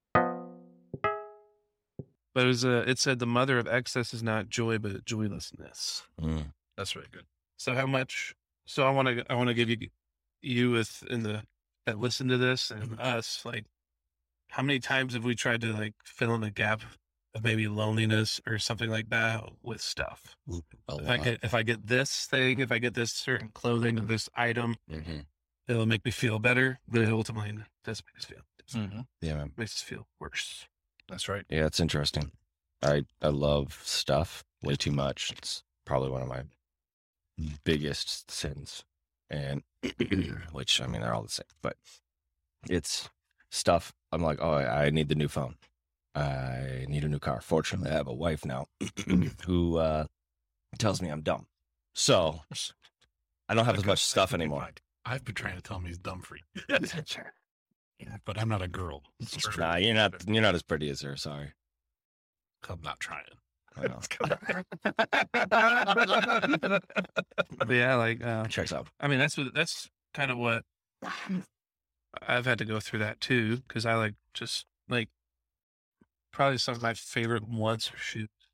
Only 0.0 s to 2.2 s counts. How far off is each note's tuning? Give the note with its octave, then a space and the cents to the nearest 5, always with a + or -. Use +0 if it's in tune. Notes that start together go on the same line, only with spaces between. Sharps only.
F3 +15 B3 +0 D#5 +0
G#4 +0 E5 -30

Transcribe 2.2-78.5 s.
But it was uh, it said the mother of excess is not joy but joylessness. Mm. That's really good. So how much? So I want to I want to give you you with in the that listen to this and us like how many times have we tried to like fill in a gap of maybe loneliness or something like that with stuff? A If I get if I get this thing, if I get this certain clothing or this item, Mhm. it'll make me feel better, but it ultimately does make us feel Mm-hmm. Yeah, man. makes us feel worse. That's right. Yeah, it's interesting. I I love stuff way too much. It's probably one of my biggest sins. And which I mean they're all the same, but it's stuff. I'm like, oh, I need the new phone. I need a new car. Fortunately, I have a wife now who uh, tells me I'm dumb, so I don't have as much stuff anymore. I've been trying to tell him he's dumb for you, but I'm not a girl. Nah, you're not. You're not as pretty as her. Sorry. I'm not trying. I know. But yeah, like uh, Checks out. I mean, that's what that's kind of what I've had to go through that too, because I like just like probably some of my favorite ones are shoes.